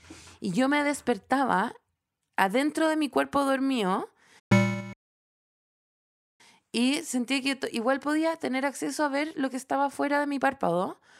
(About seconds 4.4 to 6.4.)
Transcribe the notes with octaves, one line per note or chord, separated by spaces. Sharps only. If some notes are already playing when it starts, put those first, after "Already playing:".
A#2 G3 C#7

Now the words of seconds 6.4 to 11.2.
y sentía que igual podía tener acceso a ver lo que estaba fuera de mi párpado,